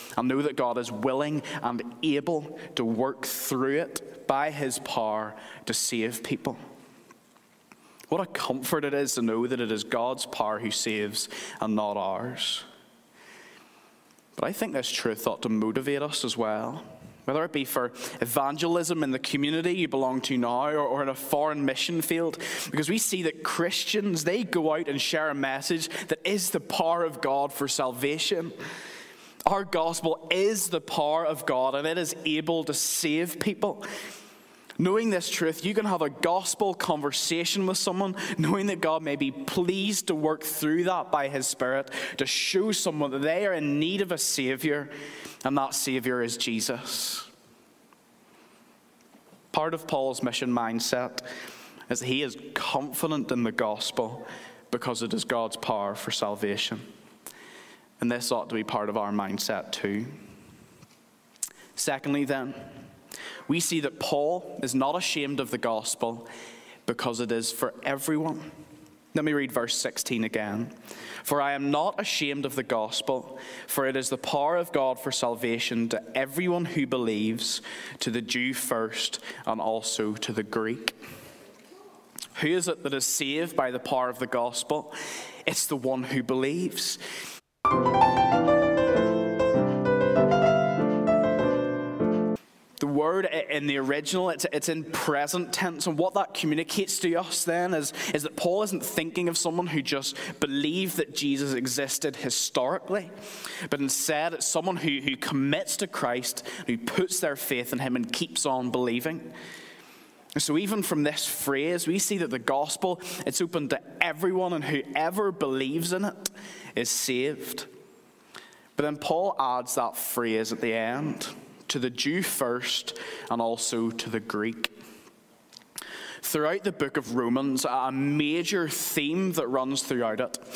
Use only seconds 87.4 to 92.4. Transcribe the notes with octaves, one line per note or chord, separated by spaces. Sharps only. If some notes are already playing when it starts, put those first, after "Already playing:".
D6
C3 F3 B3 C6
B5
G5
A5
G5
E3 B3 D4 F5
D5
D5
C5
B4
A2 F3 A3 E4 C5
C5
C3 G3 D4
B4
C5
D3 G3 B3 D4 E5
F5
E5
F5
F3 A3 D4
E5
C5
B2 B3 D4 C5
F3 A3 D4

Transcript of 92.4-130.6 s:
The word in the original, it's, it's in present tense. And what that communicates to us then is, is that Paul isn't thinking of someone who just believed that Jesus existed historically, but instead it's someone who, who commits to Christ, who puts their faith in him and keeps on believing. So even from this phrase, we see that the gospel, it's open to everyone and whoever believes in it is saved. But then Paul adds that phrase at the end to the Jew first and also to the Greek. Throughout the book of Romans, a major theme that runs throughout it